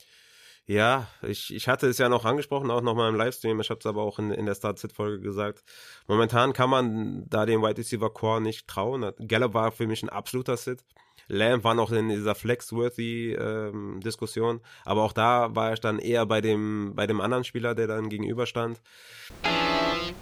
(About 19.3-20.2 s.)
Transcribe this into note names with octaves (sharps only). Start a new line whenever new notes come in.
E3 F3 C#4 D4 G#4 E5